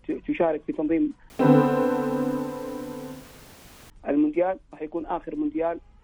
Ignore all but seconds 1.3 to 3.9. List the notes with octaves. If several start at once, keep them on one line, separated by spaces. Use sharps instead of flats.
D3 B3 C4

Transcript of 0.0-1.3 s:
تشارك في تنظيم